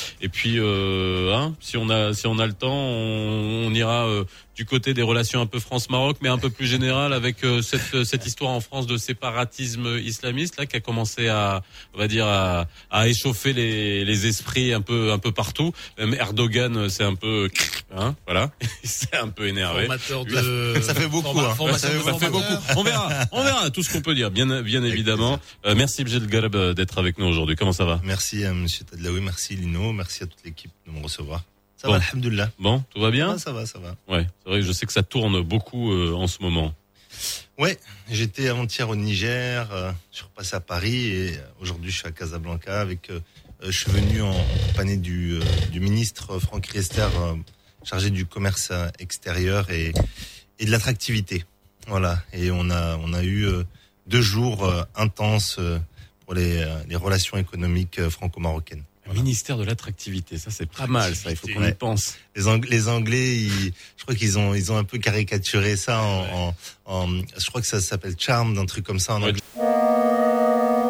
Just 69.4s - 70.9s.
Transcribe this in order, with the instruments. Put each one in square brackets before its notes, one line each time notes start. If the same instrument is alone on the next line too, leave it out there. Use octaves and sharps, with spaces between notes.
[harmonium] A#3 B3 [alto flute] D#5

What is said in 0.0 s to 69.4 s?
Et puis, euh, hein, si on a si on a le temps, on, ira du côté des relations un peu France-Maroc, mais un peu plus général avec euh, cette cette histoire en France de séparatisme islamiste là qui a commencé à on va dire à, à échauffer les, les esprits un peu un peu partout. Même Erdogan, euh, c'est un peu hein, voilà, il s'est un peu énervé. Formateur de- Ça fait beaucoup. Hein. Ça de fait beaucoup. On verra, on verra tout ce qu'on peut dire, bien bien évidemment. Euh, merci Bjel Gareb euh, d'être avec nous aujourd'hui. Comment ça va? Merci à Monsieur Tadlaoui, merci Lino, merci à toute l'équipe de me recevoir. Ça Bon. va, alhamdoulilah. Bon, tout va bien Ça va, ça va. Ouais, c'est vrai que je sais que ça tourne beaucoup euh, en ce moment. Ouais, j'étais avant-hier au Niger, euh, je suis repassé à Paris et euh, aujourd'hui je suis à Casablanca avec. euh, euh, je suis venu en, en compagnie du, euh, du ministre Franck Riester, chargé du commerce extérieur et, et de l'attractivité. Voilà, et on a on a eu deux jours intenses pour les, les relations économiques euh, Ministère de l'attractivité, ça c'est pas mal, ça. Il faut qu'on y pense. Les, Ang- les Anglais, ils- je crois qu'ils ont, ils ont un peu caricaturé ça en, en, en- je crois que ça s'appelle charm, un truc comme ça en anglais.